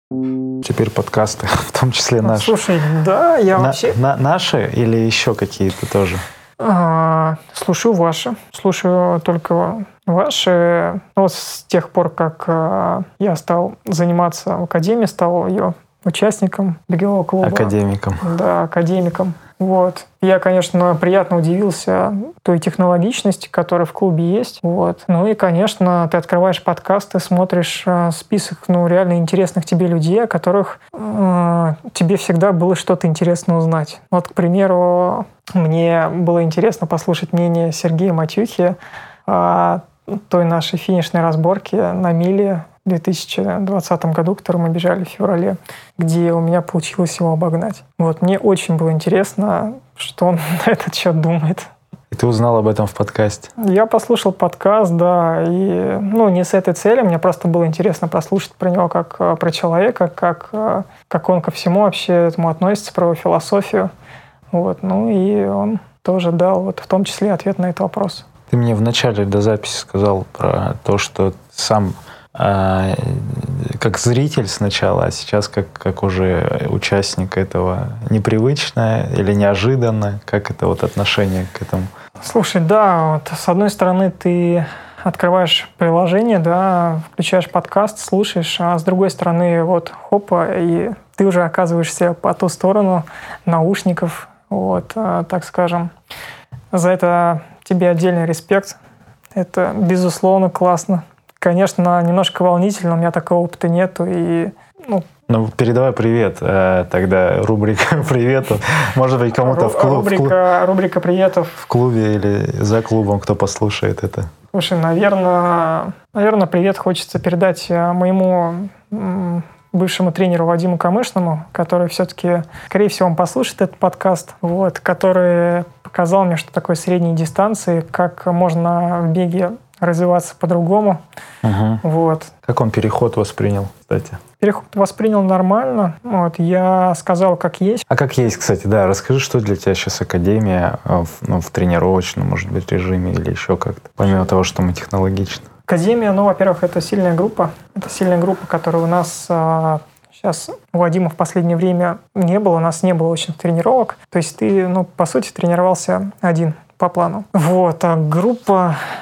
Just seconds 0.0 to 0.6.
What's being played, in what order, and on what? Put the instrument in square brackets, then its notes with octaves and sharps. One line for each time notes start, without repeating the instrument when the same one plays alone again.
[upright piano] C3